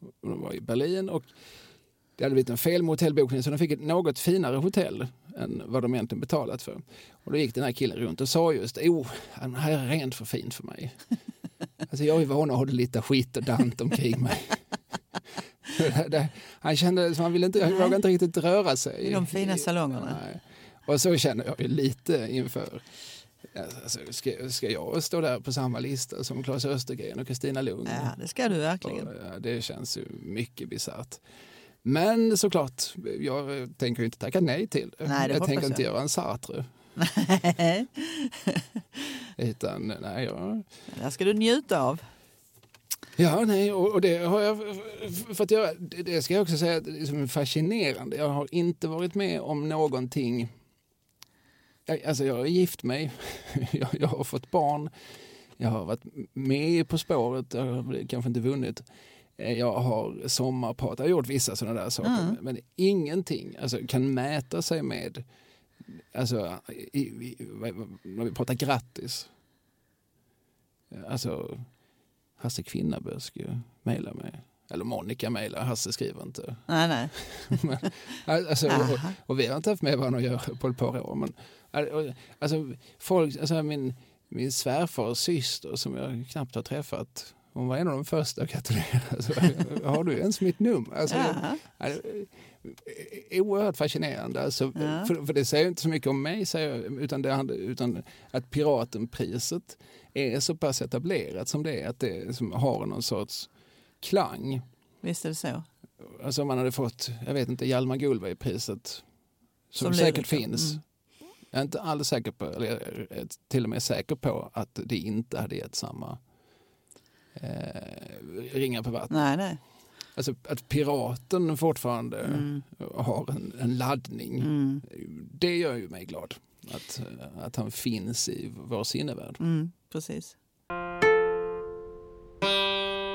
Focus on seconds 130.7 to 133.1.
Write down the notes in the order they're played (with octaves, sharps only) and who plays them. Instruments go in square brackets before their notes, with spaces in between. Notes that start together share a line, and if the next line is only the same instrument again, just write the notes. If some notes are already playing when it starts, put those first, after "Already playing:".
Already playing: [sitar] F3
[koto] A4
[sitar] G3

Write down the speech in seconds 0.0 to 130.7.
De var i Berlin och det hade blivit en fel med hotellbokningen så de fick ett något finare hotell än vad de egentligen betalat för. Och då gick den här killen runt och sa just, oh, den här är rent för fint för mig. Alltså jag är van att ha det lite skit och dant omkring mig. Han kände som han ville inte, han vågade inte riktigt röra sig. I de fina salongerna. Nej. Och så känner jag ju lite inför, alltså, ska, ska jag stå där på samma lista som Claes Östergren och Kristina Lugn? Ja, det ska du verkligen. Och, ja, det känns ju mycket bisarrt. Men såklart, jag tänker ju inte tacka nej till det. Nej, det jag tänker jag. inte göra en Sartre. Utan, nej, jag, Det här ska du njuta av. Ja, nej, och, och det har jag fått göra. Det, det ska jag också säga det är som fascinerande. Jag har inte varit med om någonting. Jag, alltså jag har gift mig, jag, jag har fått barn, jag har varit med På spåret, jag har kanske inte vunnit. Eh, Jag har sommarpratat, jag har gjort vissa sådana där saker. Mm. Men ingenting alltså, kan mäta sig med, alltså i, i, när vi pratar grattis. Alltså Hasse Kvinnabö ska ju mejla mig. Eller Monica mejlar, Hasse skriver inte. Nej, nej. Men, alltså, och, och vi har inte haft med varandra att göra på ett par år. Men, alltså, folk, alltså, min, min svärfars syster som jag knappt har träffat, hon var en av de första att gratulera. Alltså, har du ens mitt nummer? Alltså, Ja. Är Oerhört fascinerande. Alltså, Ja. för, för det säger inte så mycket om mig, säger, utan, det, utan att Piratenpriset är så pass etablerat som det är. Att det som har någon sorts klang. Visst är det så. Alltså om man hade fått, jag vet inte, Hjalmar Gullberg-priset. Som, Som säkert finns. Mm. Jag är inte alldeles säker på, eller jag är till och med säker på att det inte hade gett samma eh, ringar på vattnet. Nej, nej. Alltså att piraten fortfarande Mm. har en, en laddning. Mm. Det gör ju mig glad. Att, att han finns i vår sinnevärld. Mm, precis.